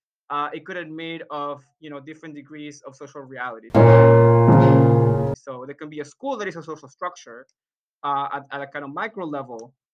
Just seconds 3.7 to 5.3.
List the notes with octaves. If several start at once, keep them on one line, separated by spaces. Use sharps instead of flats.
A#2 A#3 C#4 F4
C#3 F3 A#3